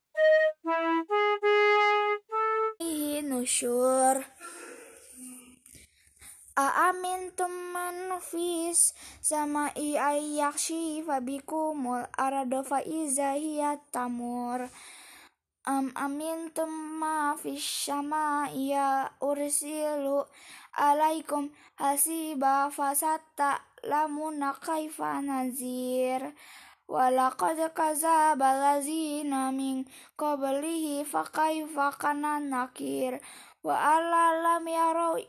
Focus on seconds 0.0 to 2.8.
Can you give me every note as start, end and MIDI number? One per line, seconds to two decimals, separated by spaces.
0.15 0.46 75
0.64 0.98 64
1.09 1.34 68
1.41 2.12 68
2.29 2.66 69